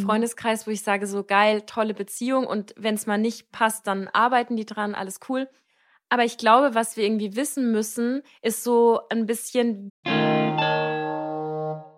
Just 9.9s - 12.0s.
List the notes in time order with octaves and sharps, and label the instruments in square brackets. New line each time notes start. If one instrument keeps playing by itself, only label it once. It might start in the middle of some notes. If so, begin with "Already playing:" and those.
[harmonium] D#3 [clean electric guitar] A3 C#4 F4
[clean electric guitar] C#5 A5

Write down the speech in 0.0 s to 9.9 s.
Freundeskreis, wo ich sage, so geil, tolle Beziehung und wenn es mal nicht passt, dann arbeiten die dran, alles cool. Aber ich glaube, was wir irgendwie wissen müssen, ist so ein bisschen,